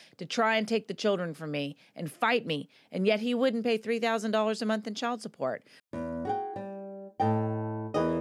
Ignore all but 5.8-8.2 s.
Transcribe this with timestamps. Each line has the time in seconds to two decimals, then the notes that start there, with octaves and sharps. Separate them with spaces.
5.93 E2
6.25 F#4 G#4 G5
6.56 G3
7.20 A2 A4 D#5 G5
7.94 E2 E3 G#4 A#4 D#5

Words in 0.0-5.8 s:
to try and take the children from me and fight me, and yet he wouldn't pay $3,000 a month in child support.